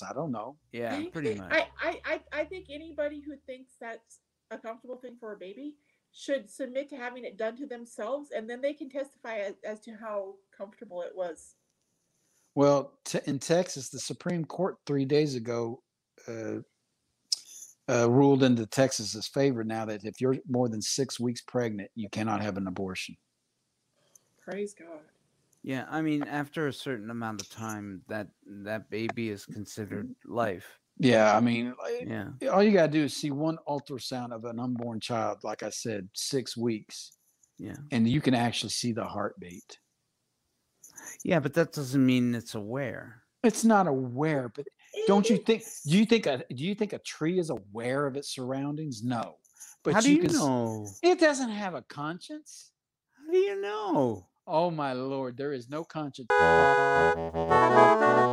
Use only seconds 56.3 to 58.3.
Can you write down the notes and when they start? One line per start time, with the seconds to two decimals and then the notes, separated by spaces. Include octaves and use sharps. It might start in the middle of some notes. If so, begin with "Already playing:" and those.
Already playing: G#4 B4
56.39 E2
56.57 C#3
56.77 C#3
56.95 E2
57.13 E2
57.32 E2
57.50 B2 F#4 A4
57.61 E4
57.69 A3 F#4
57.76 E4 G#4
57.88 A3
58.00 D4 F#4
58.06 B2
58.16 F#4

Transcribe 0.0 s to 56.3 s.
I don't know. Yeah, I pretty think- much. I, I, I, I think anybody who thinks that's a comfortable thing for a baby should submit to having it done to themselves, and then they can testify as, as to how comfortable it was. Well, t- in Texas, the Supreme Court three days ago uh, uh, ruled into Texas's favor now that if you're more than six weeks pregnant, you cannot have an abortion. Praise God. Yeah, I mean, after a certain amount of time, that that baby is considered life. Yeah, I mean, Yeah, all you gotta do is see one ultrasound of an unborn child, like I said, six weeks, yeah, and you can actually see the heartbeat. yeah. But that doesn't mean it's aware. It's not aware, but don't you think? Do you think a do you think a tree is aware of its surroundings? No, but How do you can know? It doesn't have a conscience. How do you know? Oh my lord, there is no conscience.